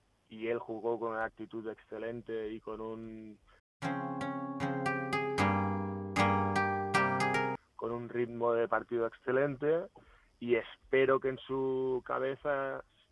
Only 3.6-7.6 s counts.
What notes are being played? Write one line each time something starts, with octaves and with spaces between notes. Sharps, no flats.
C#3 F3 C4 C#4
C#4
C#3 F3 C4
G4
G#4
G2 G3 A#3 G#4
G2 G3 A#3 G#4
G4
C3 G3 A#3 G4
G#4
A#4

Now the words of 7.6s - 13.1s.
con un ritmo de partido excelente y espero que en su cabeza